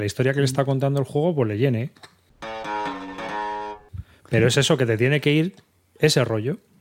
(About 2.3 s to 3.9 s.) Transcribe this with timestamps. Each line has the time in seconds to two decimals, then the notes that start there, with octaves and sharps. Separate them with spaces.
2.42 A2
2.64 G#2
2.85 F#2
3.18 A2
3.29 G#2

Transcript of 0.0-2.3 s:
la historia que le está contando el juego, pues le llene.